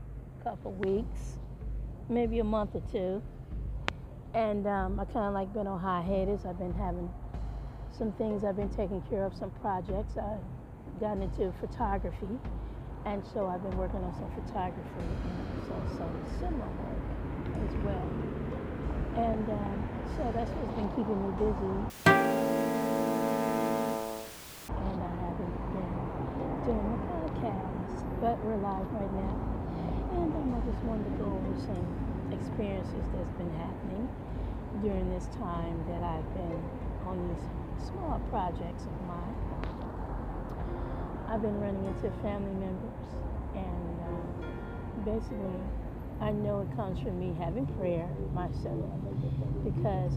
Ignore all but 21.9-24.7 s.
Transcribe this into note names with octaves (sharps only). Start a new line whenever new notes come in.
A2 E3 A#3 C#4 G4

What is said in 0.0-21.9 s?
A couple weeks, maybe a month or two. And um, I kind of like been on high hiatus. I've been having some things I've been taking care of, some projects. I've gotten into photography, and so I've been working on some photography and so some cinema work as well. And um, so that's what's been keeping me busy,